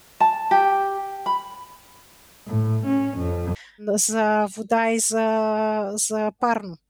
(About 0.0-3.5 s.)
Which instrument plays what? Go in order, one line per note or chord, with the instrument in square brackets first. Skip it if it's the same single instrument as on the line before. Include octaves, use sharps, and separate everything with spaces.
[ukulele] A5
G4
B5
[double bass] A2
C#4
F2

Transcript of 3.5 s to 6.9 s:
за вода и за, за парно.